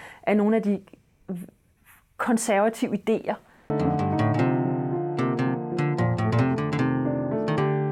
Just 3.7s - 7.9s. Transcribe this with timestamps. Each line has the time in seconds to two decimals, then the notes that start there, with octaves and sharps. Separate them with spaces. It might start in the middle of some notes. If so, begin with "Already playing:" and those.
Already playing: D3 A3 D#4
3.79 F2
3.85 D3
3.99 G2
4.12 D#4
4.19 A2
4.34 A#2
4.39 C3 F3
4.65 F3
4.92 F4
5.18 C3 A#3
5.39 C3
5.46 F3
5.72 F3
5.78 D3
5.98 F2 A#2
6.18 A2
6.24 A3
6.32 A#2
6.39 C3
6.51 A3
6.58 D3
6.73 D3
6.78 C3 D#3
7.05 D4
7.31 A3
7.48 D#3
7.57 D3 G4